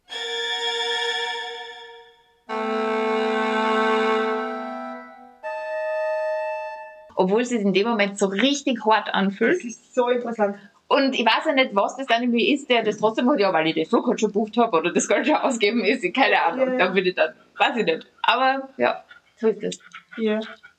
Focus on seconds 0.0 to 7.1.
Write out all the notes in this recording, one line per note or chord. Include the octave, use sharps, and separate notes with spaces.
A#4 F#5 G#6 A6
A3 B3 E5 G5
D#5 A5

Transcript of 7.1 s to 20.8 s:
obwohl es sich in dem Moment so richtig hart anfühlt. Das ist so interessant. Und ich weiß ja nicht, was das dann irgendwie ist, der das trotzdem hat, ja, weil ich den Flug halt schon gebucht habe oder das Geld schon ausgeben ist, keine Ahnung. Ja. Da würde ich dann, weiß ich nicht. Aber ja, so ist das. Ja.